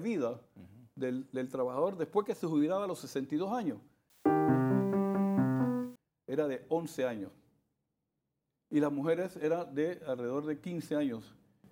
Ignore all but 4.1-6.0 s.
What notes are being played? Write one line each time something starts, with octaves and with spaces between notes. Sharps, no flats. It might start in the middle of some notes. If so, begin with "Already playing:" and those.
D#3 G4
C3
G3
G3
G3
C3
B3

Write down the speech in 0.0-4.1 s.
vida. Del, del, trabajador después que se jubilaba a los 62 años